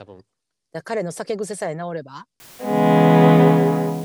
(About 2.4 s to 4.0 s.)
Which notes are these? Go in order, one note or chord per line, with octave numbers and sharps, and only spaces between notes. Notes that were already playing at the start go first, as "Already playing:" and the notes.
C#3 E3 G#3 B3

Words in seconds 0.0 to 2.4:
多分。だから彼の酒癖さえ治れば？